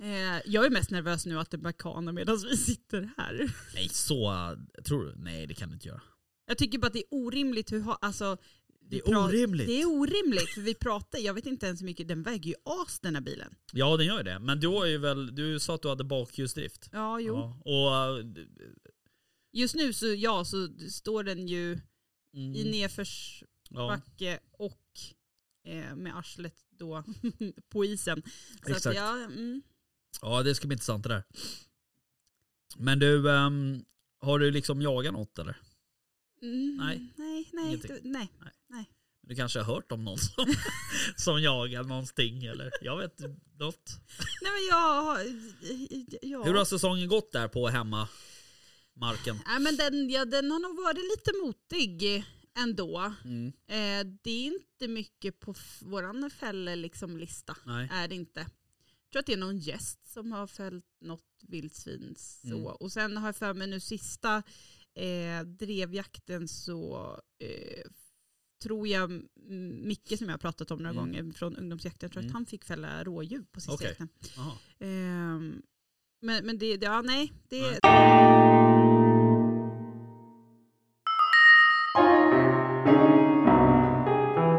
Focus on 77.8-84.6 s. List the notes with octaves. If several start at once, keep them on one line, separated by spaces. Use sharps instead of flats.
A#2 A3 D#4 G4
E6
D#6
A#6
D#4 F4 C#5 G#5 C6
C3
D3 C#4 D#4 G#4
C2 G2 B2
G4 G#4
E3